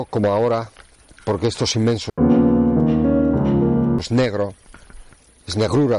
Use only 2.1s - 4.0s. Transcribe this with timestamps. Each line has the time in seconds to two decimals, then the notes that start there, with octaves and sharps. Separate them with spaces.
2.18 D#2 C#3 F3 B3
2.75 D#2 D#3
3.04 C#4
3.33 C#2 C#3 F3
3.62 A#3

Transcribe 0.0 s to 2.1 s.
como ahora, porque esto es inmenso,